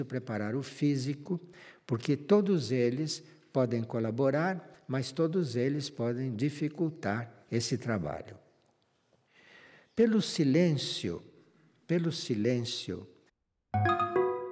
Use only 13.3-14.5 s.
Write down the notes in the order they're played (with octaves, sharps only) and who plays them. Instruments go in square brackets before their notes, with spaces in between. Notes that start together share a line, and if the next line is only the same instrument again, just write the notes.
[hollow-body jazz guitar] G#2 [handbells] F#5
[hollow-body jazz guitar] F4 [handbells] D#6 G#6
[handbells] D#6
[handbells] F#4 [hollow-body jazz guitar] B4